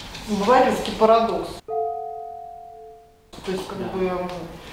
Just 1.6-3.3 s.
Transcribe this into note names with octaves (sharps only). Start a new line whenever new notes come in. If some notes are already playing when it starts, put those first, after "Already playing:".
A4 F5 F#5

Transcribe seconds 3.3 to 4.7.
То есть как да. бы